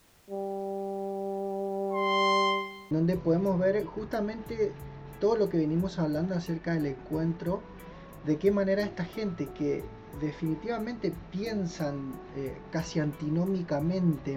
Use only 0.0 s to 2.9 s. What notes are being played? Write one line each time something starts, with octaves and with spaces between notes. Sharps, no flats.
G3
C6